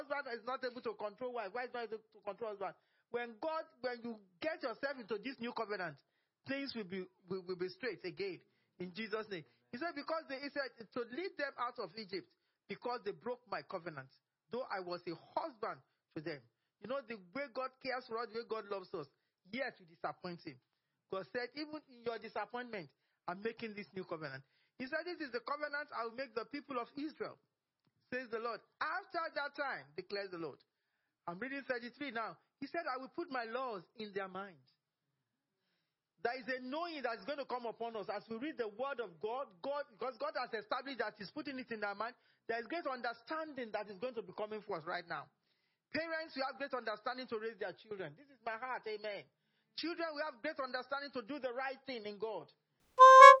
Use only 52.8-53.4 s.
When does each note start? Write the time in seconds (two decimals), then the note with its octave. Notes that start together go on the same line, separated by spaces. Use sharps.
53.00 C5
53.21 C#5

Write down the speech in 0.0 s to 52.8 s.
Husband is not able to control wife. Wife is not able to control husband. When God, when you get yourself into this new covenant, things will be will, will be straight again in Jesus' name. He said, because they, he said to lead them out of Egypt because they broke my covenant, though I was a husband to them. You know the way God cares for us, the way God loves us. Yet you disappoint Him. God said, even in your disappointment, I'm making this new covenant. He said, This is the covenant I will make the people of Israel, says the Lord. After that time, declares the Lord. I'm reading 33 now. He said, I will put my laws in their mind. There is a knowing that is going to come upon us as we read the word of God. God, because God has established that He's putting it in their mind. There is great understanding that is going to be coming for us right now. Parents, we have great understanding to raise their children. This is my heart, amen. Children, we have great understanding to do the right thing in God.